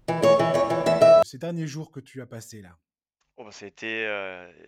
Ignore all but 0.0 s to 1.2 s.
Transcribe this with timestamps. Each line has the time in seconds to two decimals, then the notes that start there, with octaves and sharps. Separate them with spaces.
0.08 E3
0.22 E2 C#5
0.39 E3
0.54 E2 C#5
0.70 E3
0.86 E2 E5
1.01 E3 E5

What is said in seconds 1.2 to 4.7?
ces derniers jours que tu as passés là? Oh, bah, Ça a été euh,